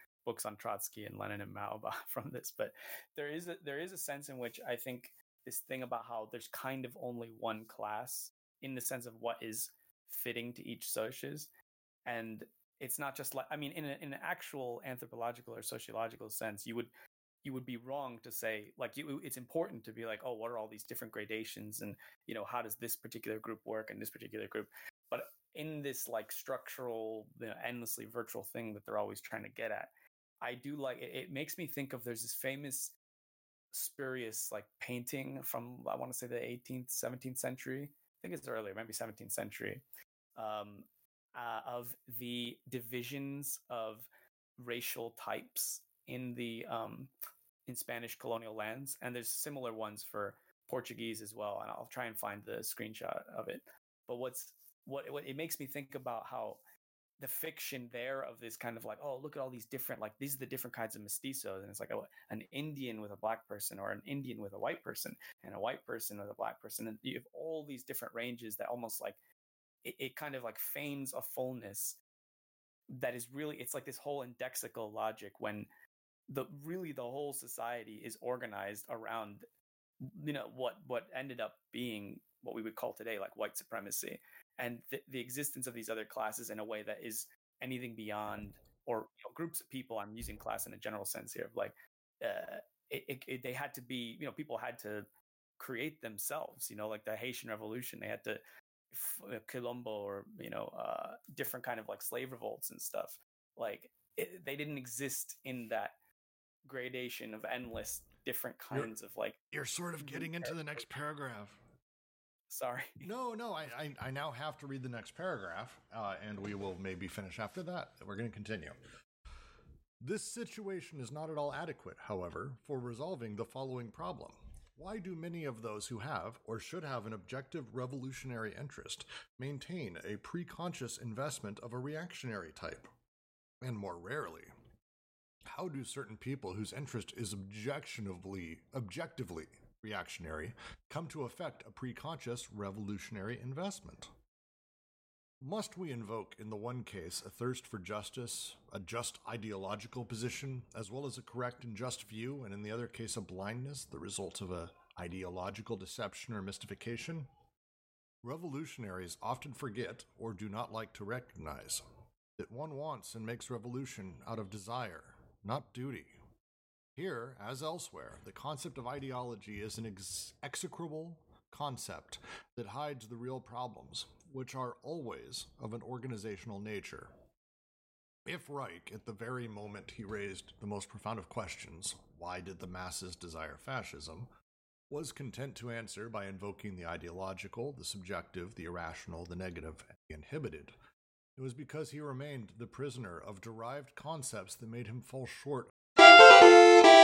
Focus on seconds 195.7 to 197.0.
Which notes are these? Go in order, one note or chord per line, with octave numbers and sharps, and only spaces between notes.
E4 G4 F5
A4 C5
G4 B4
F4 A4
E4 G4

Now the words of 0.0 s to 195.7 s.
books on Trotsky and Lenin and Mao from this. But there is a, there is a sense in which I think this thing about how there's kind of only one class in the sense of what is fitting to each socius, and it's not just like I mean, in, a, in an actual anthropological or sociological sense, you would you would be wrong to say like you, it's important to be like oh what are all these different gradations and you know how does this particular group work and this particular group but in this like structural you know, endlessly virtual thing that they're always trying to get at i do like it, it makes me think of there's this famous spurious like painting from i want to say the 18th 17th century i think it's earlier maybe 17th century um, uh, of the divisions of racial types in the um, in Spanish colonial lands, and there's similar ones for Portuguese as well. And I'll try and find the screenshot of it. But what's what, what it makes me think about how the fiction there of this kind of like oh look at all these different like these are the different kinds of mestizos and it's like a, an indian with a black person or an indian with a white person and a white person with a black person and you have all these different ranges that almost like it, it kind of like feigns a fullness that is really it's like this whole indexical logic when the really the whole society is organized around you know what what ended up being what we would call today like white supremacy and th- the existence of these other classes in a way that is anything beyond or you know, groups of people i'm using class in a general sense here Of like uh, it, it, it, they had to be you know people had to create themselves you know like the haitian revolution they had to uh, quilombo or you know uh, different kind of like slave revolts and stuff. Like it, they didn't exist in that gradation of endless different kinds you're, of like you're sort of getting into the next paragraph sorry. No no i i, I now have to read the next paragraph uh, and we will maybe finish after that. We're going to continue. This situation is not at all adequate however for resolving the following problem. Why do many of those who have, or should have, an objective revolutionary interest maintain a preconscious investment of a reactionary type? And more rarely, how do certain people whose interest is objectionably objectively reactionary come to affect a preconscious revolutionary investment? Must we invoke, in the one case, a thirst for justice, a just ideological position, as well as a correct and just view, and in the other case, a blindness, the result of a ideological deception or mystification? Revolutionaries often forget, or do not like to recognize, that one wants and makes revolution out of desire, not duty. Here, as elsewhere, the concept of ideology is an ex- execrable concept that hides the real problems, which are always of an organizational nature. If Reich, at the very moment he raised the most profound of questions, why did the masses desire fascism, was content to answer by invoking the ideological, the subjective, the irrational, the negative, and the inhibited, it was because he remained the prisoner of derived concepts that made him fall short